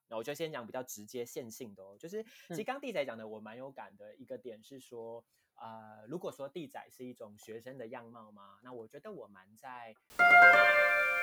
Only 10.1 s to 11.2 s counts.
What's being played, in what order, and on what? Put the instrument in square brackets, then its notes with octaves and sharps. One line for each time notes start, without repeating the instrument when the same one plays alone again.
[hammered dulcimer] F5
F5
C5
D5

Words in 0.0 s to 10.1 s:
那我就先讲比较直接线性的哦，就是其实刚地仔讲的，我蛮有感的一个点是说，嗯、呃，如果说地仔是一种学生的样貌嘛，那我觉得我蛮在